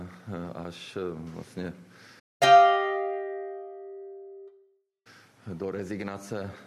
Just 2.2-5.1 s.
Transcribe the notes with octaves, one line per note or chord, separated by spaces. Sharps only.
G4 D#5 F5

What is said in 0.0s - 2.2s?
až eh, vlastně